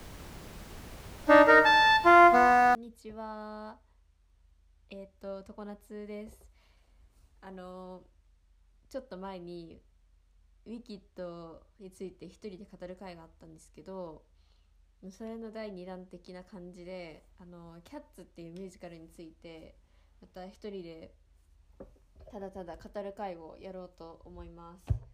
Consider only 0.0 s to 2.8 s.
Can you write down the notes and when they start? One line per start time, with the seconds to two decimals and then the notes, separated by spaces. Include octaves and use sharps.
1.29 D4 D#4
1.48 D#4 A#4
1.65 A5
2.05 F4
2.33 B3